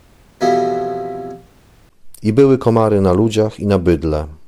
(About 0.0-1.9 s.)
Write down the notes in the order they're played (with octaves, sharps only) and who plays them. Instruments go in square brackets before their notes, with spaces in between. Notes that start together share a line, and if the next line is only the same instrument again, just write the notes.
[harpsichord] F2 B2 E3 F3 G3 B3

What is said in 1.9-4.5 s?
I były komary na ludziach i na bydle.